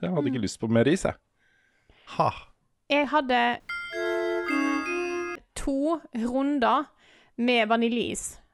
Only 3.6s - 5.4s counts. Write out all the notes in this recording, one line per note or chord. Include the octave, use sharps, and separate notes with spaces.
F6 C7
F4 A4 E5 G#6
C#4 D#4 D#6 G6 C7 E7
F4 D#7